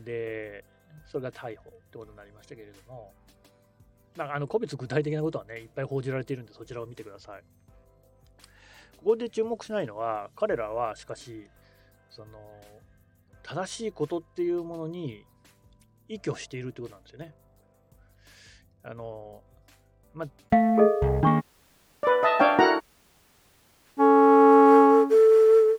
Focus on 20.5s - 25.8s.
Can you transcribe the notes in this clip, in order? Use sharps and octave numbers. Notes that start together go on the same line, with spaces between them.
A3 F5
G#4 A4 D#5
C2
D#3 A#3 D4 C#6
B4 D5
D#5 E5 A5
D4 C#5 F5 G5
E4 F#4 A4 A#4 F#5 A#5
C#4 A4
A4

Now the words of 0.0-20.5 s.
で、それが逮捕ってことになりましたけれども、なんかあの個別具体的なことはね、いっぱい報じられているんで、そちらを見てください。ここで注目しないのは、彼らはしかし、その、正しいことっていうものに依拠しているってことなんですよね。あの、ま、